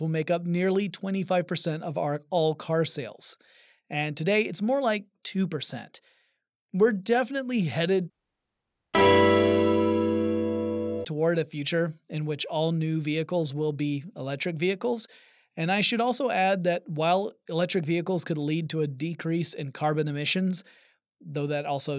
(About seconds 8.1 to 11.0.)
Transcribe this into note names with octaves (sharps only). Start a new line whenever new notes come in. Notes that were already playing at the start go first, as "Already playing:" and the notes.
G2 G3 A3 E4 E5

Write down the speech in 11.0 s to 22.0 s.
toward a future in which all new vehicles will be electric vehicles. And I should also add that while electric vehicles could lead to a decrease in carbon emissions, though that also